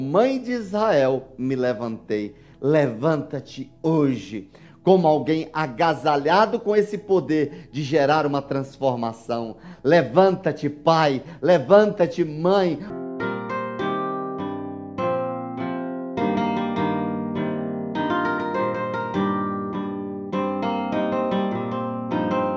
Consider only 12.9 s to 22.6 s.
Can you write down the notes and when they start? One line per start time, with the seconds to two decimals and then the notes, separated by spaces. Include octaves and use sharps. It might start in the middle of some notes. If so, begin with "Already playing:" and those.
Already playing: C3 F3
13.20 A#2 G3 A#4
13.49 C5
13.79 C3 D#3 G3 G4
14.38 G2 G3
14.98 A#2 F3 C4
15.57 C3 F3
16.17 G2 D#3 G3 A#3
16.37 A#3
16.56 G3
16.76 G2 D#3 G3 A#3
17.35 C3 D#3 G3
17.95 G2 D#3 G3 D#4
18.10 F4
18.25 A#4
18.40 A#4
18.54 A#2 G3 C5
18.74 C5
18.94 A#4
19.14 G2 D#3 G3 G4
19.73 G2 G3
20.32 G2 G3 C4
20.62 A#3
20.92 C3 G3 D#4
21.12 C4
21.31 G3
21.51 A#2 G3
21.71 C4
22.11 G2 F3 D#4
22.31 C4